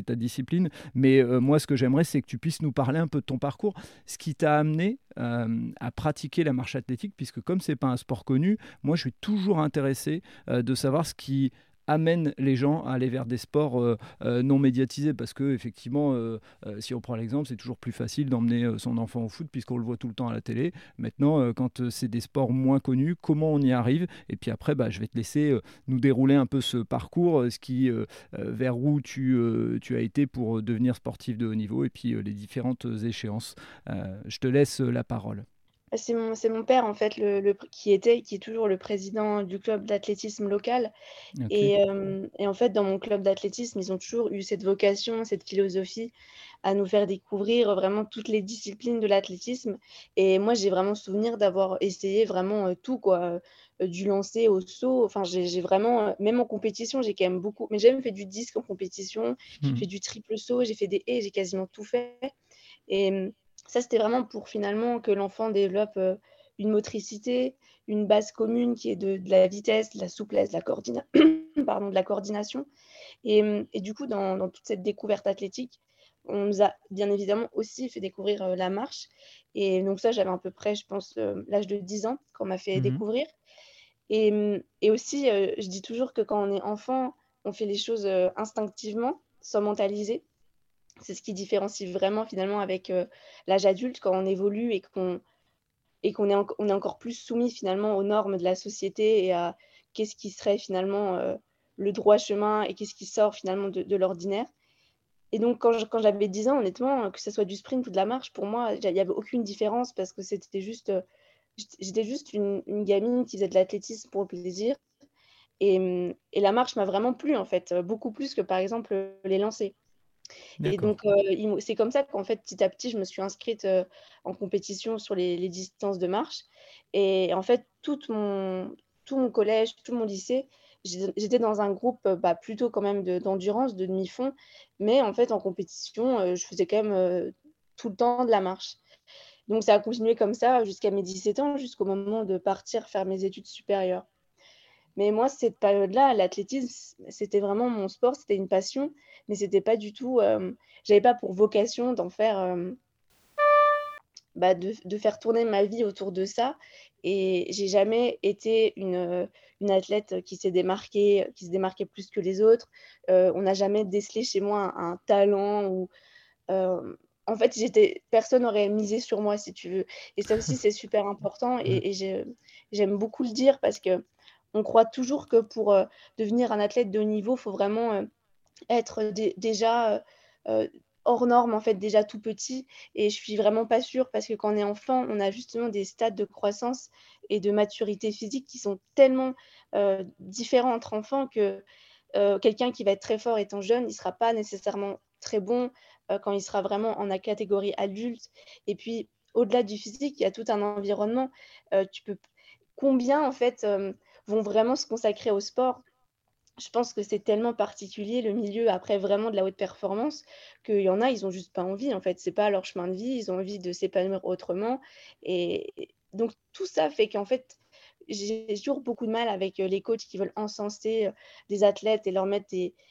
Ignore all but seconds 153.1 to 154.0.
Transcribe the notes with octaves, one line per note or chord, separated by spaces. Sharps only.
D5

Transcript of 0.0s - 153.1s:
ta discipline. Mais euh, moi, ce que j'aimerais, c'est que tu puisses nous parler un peu de ton parcours, ce qui t'a amené euh, à pratiquer la marche athlétique, puisque comme c'est pas un sport connu, moi, je suis toujours intéressé euh, de savoir ce qui amène les gens à aller vers des sports euh, euh, non médiatisés. Parce que effectivement euh, si on prend l'exemple c'est toujours plus facile d'emmener son enfant au foot puisqu'on le voit tout le temps à la télé. Maintenant quand c'est des sports moins connus comment on y arrive? Et puis après bah, je vais te laisser nous dérouler un peu ce parcours ce qui vers où tu, tu as été pour devenir sportif de haut niveau et puis les différentes échéances. Je te laisse la parole c'est mon, mon, père, en fait, le, qui était, qui est toujours le président du club d'athlétisme local. Et, euh, et, en fait, dans mon club d'athlétisme, ils ont toujours eu cette vocation, cette philosophie à nous faire découvrir vraiment toutes les disciplines de l'athlétisme. Et moi, j'ai vraiment souvenir d'avoir essayé vraiment euh, tout, quoi, euh, du lancer au saut. Enfin, j'ai vraiment, même en compétition, j'ai quand même beaucoup, mais j'ai même fait du disque en compétition, j'ai hmm. fait du triple saut, j'ai fait des haies, j'ai quasiment tout fait. Et ça, c'était vraiment pour finalement que l'enfant développe euh, une motricité, une base commune qui est de, la vitesse, de la souplesse, de la, Pardon, de la coordination. Et, du coup, dans, toute cette découverte athlétique, on nous a bien évidemment aussi fait découvrir euh, la marche. Et donc ça, j'avais à peu près, je pense, euh, l'âge de 10 ans qu'on m'a fait mhm. découvrir. Et, et aussi, je dis toujours que quand on est enfant, on fait les choses instinctivement, sans mentaliser. C'est ce qui différencie vraiment finalement avec euh, l'âge adulte quand on évolue et qu'on et qu'on est, est encore plus soumis finalement aux normes de la société et à qu'est-ce qui serait finalement euh, le droit chemin et qu'est-ce qui sort finalement de, l'ordinaire. Et donc quand, j'avais 10 ans, honnêtement, que ce soit du sprint ou de la marche, pour moi, il n'y avait aucune différence parce que c'était juste, euh, j'étais juste une, une, gamine qui faisait de l'athlétisme pour le plaisir. Et, et la marche m'a vraiment plu en fait, beaucoup plus que par exemple les lancers. Et donc, euh, c'est comme ça qu'en fait, petit à petit, je me suis inscrite euh, en compétition sur les, distances de marche. Et en fait, tout mon, tout mon collège, tout mon lycée, j'étais dans un groupe euh, bah, plutôt quand même d'endurance, de, demi-fond. Mais en fait, en compétition, je faisais quand même tout le temps de la marche. Donc, ça a continué comme ça jusqu'à mes 17 ans, jusqu'au moment de partir faire mes études supérieures. Mais moi, cette période-là, l'athlétisme, c'était vraiment mon sport, c'était une passion, mais c'était pas du tout. Euh, j'avais pas pour vocation d'en faire euh,